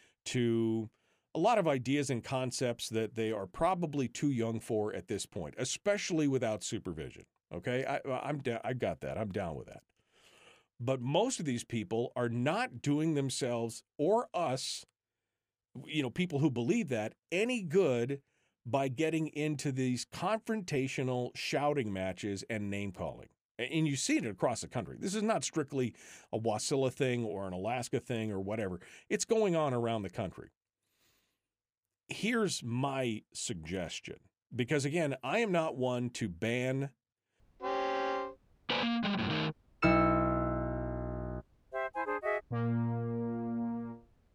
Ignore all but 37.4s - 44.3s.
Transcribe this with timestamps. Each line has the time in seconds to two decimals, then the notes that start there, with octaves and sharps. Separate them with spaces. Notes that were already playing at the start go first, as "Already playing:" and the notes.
37.63 C#4 G4 C5
38.70 A#3 B4 C5 D5 G#5 A#5
38.83 A#3
39.04 G3 G#3
39.19 F#2 A2
39.30 D#3 A3 D#4 A#4
39.82 B1 E4 E6 F6 C#7 E7
41.72 G4 C5 E5
41.95 E4 C5 G#5
42.06 D4 G#4 C5
42.22 F#4 G#4 D#5 E5
42.50 A#2 A#3